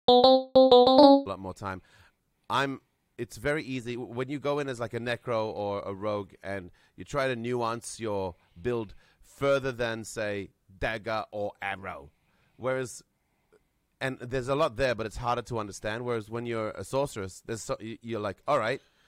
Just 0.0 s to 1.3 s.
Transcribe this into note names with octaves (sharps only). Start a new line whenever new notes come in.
B3
C4
C4
B3
C4
D4
C#4